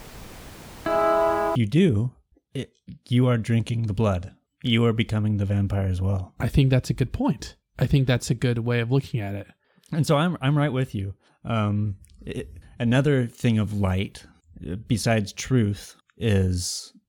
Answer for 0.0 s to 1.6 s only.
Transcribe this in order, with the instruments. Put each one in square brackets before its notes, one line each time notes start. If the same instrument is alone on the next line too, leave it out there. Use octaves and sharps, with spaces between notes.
[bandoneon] G#3 [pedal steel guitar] E4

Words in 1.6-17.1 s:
you do, it, you are drinking the blood. You are becoming the vampire as well. I think that's a good point. I think that's a good way of looking at it. And so I'm I'm right with you. Um, it, another thing of light uh, besides truth is